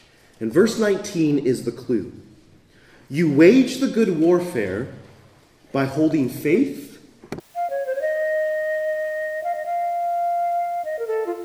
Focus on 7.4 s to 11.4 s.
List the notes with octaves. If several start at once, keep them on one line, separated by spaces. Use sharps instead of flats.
F5
C#5
C5
C#5
D#5
F5
D#5
F5
D#5
A#4
A4
F4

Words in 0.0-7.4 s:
And verse 19 is the clue. You wage the good warfare by holding faith